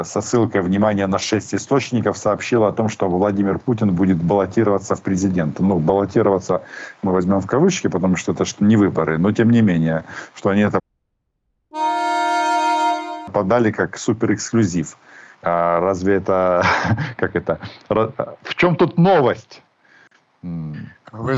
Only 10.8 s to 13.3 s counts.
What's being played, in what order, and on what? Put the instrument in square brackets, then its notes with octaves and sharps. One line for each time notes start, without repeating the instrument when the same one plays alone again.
[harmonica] D#4 F4